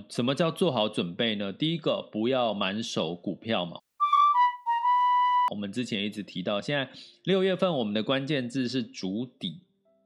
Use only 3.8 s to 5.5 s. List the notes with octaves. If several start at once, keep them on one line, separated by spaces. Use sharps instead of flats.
D6
C#6
D6
B5
A#5
B5